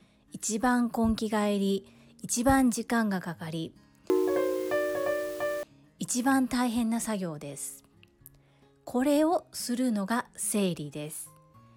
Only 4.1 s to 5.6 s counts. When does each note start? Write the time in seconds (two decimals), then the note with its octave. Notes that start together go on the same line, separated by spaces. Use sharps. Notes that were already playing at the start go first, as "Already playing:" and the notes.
Already playing: D#4 F#4 A#4
4.27 C#5
4.36 C5
4.71 D5
4.95 C#5
5.06 D5
5.40 D5